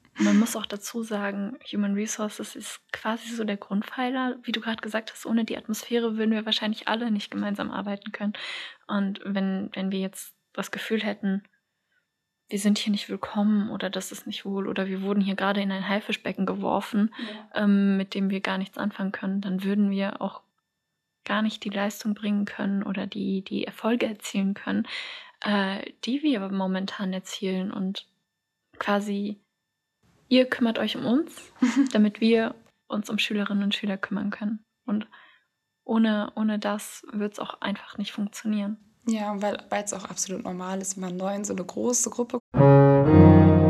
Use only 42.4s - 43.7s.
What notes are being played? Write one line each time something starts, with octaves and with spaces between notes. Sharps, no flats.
C#3
F#2 D#3 F3